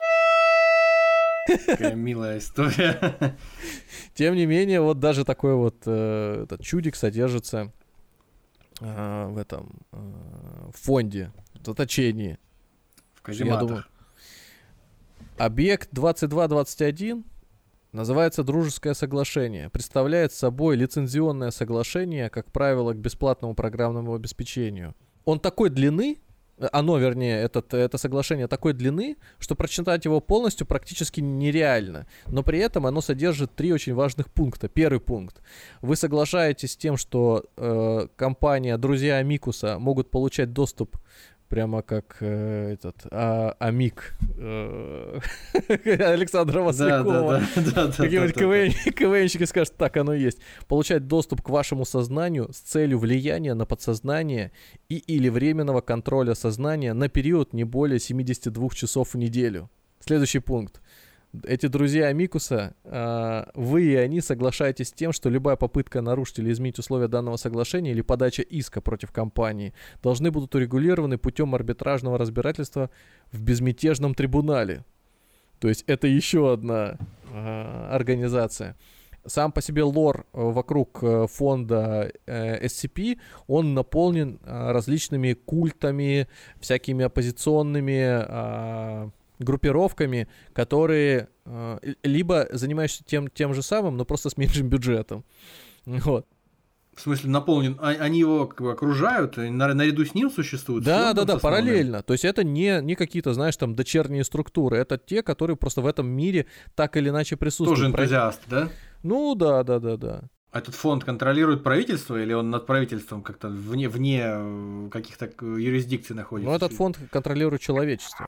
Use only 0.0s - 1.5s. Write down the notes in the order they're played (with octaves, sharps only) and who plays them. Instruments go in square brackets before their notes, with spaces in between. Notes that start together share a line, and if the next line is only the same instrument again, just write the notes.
[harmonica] E5